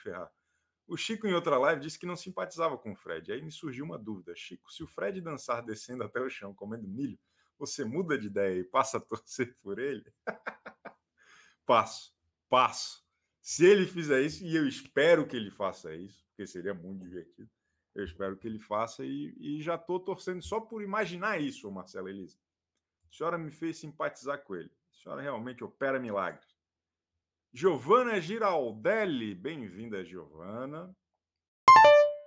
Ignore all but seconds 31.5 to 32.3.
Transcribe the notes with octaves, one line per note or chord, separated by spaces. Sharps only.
C6
A5
D5